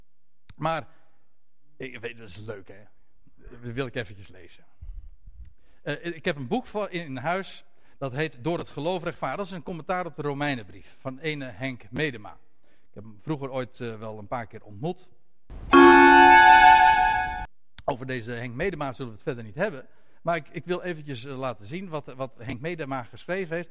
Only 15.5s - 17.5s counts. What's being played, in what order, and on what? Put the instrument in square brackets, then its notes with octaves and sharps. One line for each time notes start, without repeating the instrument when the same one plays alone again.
[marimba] C#4 F4 [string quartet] F#5 G#5 A5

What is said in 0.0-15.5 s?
Maar, ik weet, dat is leuk hè. Dat wil ik eventjes lezen. Uh, ik heb een boek in huis. Dat heet Door het geloof rechtvaardig. Dat is een commentaar op de Romeinenbrief van ene Henk Medema. Ik heb hem vroeger ooit uh, wel een paar keer ontmoet.